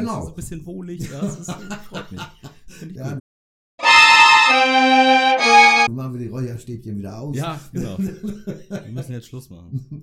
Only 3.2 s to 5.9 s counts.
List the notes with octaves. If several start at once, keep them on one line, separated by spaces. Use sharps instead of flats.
A5 A#5 C6 D#6 E6
C4 G5
A#3 G#5 D#6 C#7